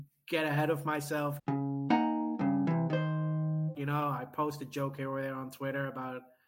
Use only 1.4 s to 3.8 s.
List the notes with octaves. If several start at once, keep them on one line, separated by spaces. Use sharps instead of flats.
C#3
A#3 D#4 F#5 G#5 A#5
G2 C#3
C3 E3
D#3 C5